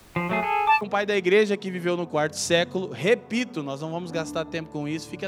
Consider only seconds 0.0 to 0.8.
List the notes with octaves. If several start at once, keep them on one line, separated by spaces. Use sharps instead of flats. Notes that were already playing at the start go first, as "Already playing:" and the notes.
F3
F#3 A3 G#4
G#4 A4
A5 D6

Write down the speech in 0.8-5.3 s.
um pai da igreja que viveu no quarto século. Repito, nós não vamos gastar tempo com isso. Fica